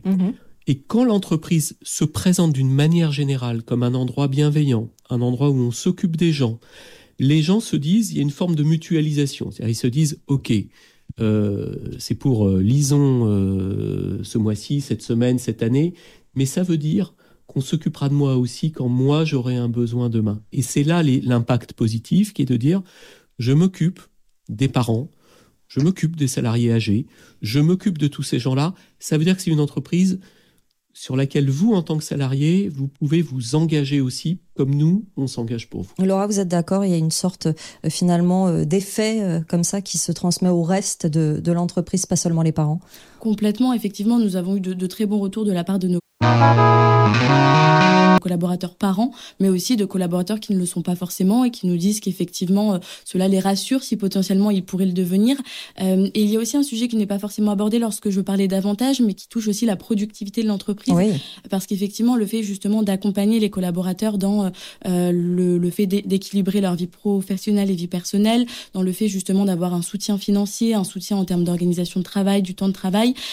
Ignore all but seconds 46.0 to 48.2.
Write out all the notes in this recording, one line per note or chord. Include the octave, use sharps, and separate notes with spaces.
A#2 B3 D#4
C#4 E4
E4 G#4
G#2
A#2
B2
C#3 D#4 F#4
D#3
F#3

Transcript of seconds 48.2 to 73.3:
collaborateurs parents, mais aussi de collaborateurs qui ne le sont pas forcément et qui nous disent qu'effectivement cela les rassure si potentiellement ils pourraient le devenir. Et il y a aussi un sujet qui n'est pas forcément abordé lorsque je parlais davantage, mais qui touche aussi la productivité de l'entreprise, oui. parce qu'effectivement le fait justement d'accompagner les collaborateurs dans euh, le, le fait d'équilibrer leur vie professionnelle et vie personnelle, dans le fait justement d'avoir un soutien financier, un soutien en termes d'organisation de travail, du temps de travail,